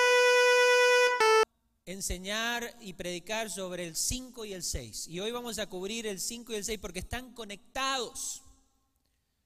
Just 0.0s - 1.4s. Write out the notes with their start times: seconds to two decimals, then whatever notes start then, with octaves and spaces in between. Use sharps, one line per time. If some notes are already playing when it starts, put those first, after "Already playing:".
Already playing: B4
1.20 A4